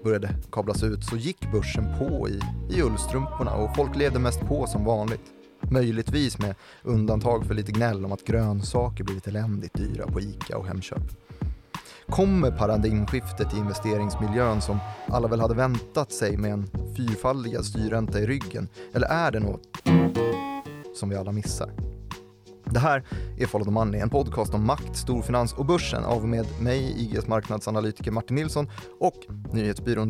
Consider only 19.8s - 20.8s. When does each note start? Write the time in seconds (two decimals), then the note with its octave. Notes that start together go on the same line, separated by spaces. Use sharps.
19.86 F2 C3 E3 F3 G3 A#3
20.15 A#2 D#4 G4
20.32 C#4
20.65 D3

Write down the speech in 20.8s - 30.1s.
som vi alla missar? Det här är Follow the Money, en podcast om makt, storfinans och börsen av och med mig, IGs marknadsanalytiker Martin Nilsson och nyhetsbyrån